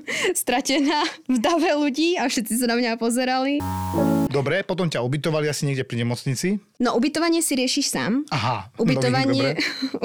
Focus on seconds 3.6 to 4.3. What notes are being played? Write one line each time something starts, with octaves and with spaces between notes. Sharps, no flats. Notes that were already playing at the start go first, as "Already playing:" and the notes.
Already playing: F#2
E3 A3 C#4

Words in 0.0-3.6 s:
stratená v dave ľudí a všetci sa na mňa pozerali.